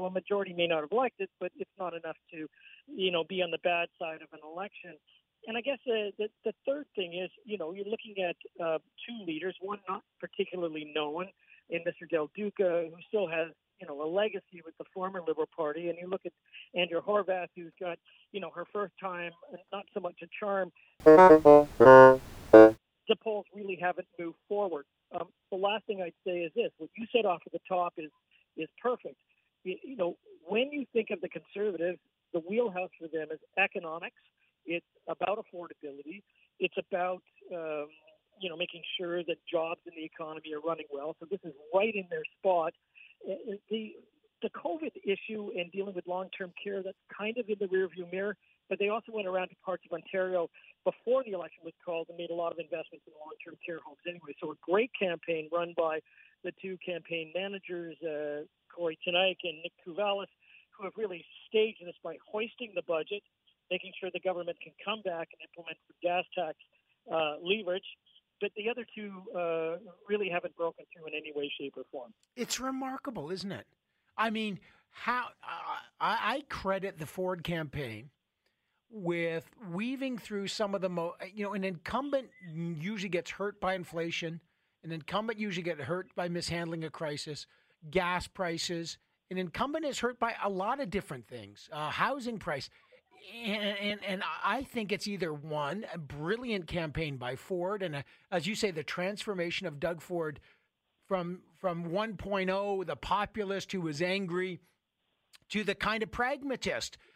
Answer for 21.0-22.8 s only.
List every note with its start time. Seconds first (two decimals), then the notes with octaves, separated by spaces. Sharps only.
21.06 D#3
21.17 F#3
21.29 D#3
21.45 D3
21.80 A#2
21.85 C3
22.53 A2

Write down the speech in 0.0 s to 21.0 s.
a majority may not have liked it, but it's not enough to, you know, be on the bad side of an election. And I guess uh, the the third thing is, you know, you're looking at uh, two leaders, one not particularly known in Mr. Del Duca, who still has you know a legacy with the former Liberal Party, and you look at Andrea Horwath, who's got you know her first time, not so much a charm.